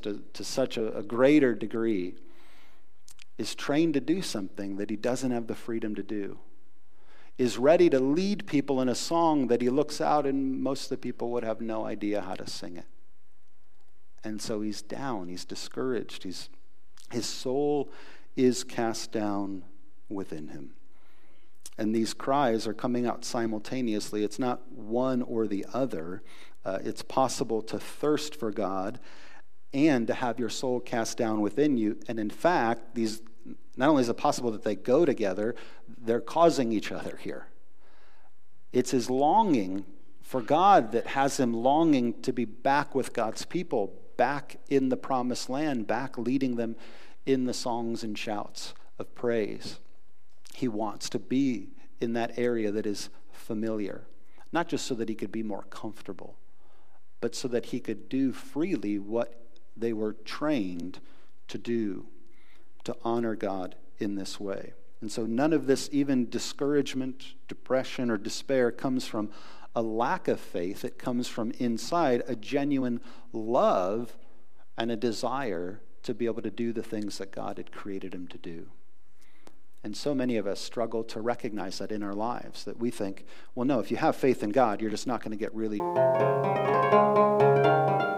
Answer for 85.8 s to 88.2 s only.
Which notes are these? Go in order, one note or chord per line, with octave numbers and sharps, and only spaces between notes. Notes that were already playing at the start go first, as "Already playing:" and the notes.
Already playing: F3 G#4
C3
C#5
C#3 C5
G3
D#5
C#3 C#5
C5
C#5
G#3 F5
G#3
C#3
G5
D#3 F5
G3
F5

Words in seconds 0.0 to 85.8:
to, to such a, a greater degree, is trained to do something that he doesn't have the freedom to do is ready to lead people in a song that he looks out and most of the people would have no idea how to sing it. And so he's down, he's discouraged, he's, his soul is cast down within him. And these cries are coming out simultaneously. It's not one or the other. Uh, it's possible to thirst for God and to have your soul cast down within you. And in fact, these not only is it possible that they go together, they're causing each other here. It's his longing for God that has him longing to be back with God's people, back in the promised land, back leading them in the songs and shouts of praise. He wants to be in that area that is familiar, not just so that he could be more comfortable, but so that he could do freely what they were trained to do, to honor God in this way. And so none of this, even discouragement, depression, or despair, comes from a lack of faith. It comes from inside a genuine love and a desire to be able to do the things that God had created him to do. And so many of us struggle to recognize that in our lives, that we think, well, no, if you have faith in God, you're just not going to get really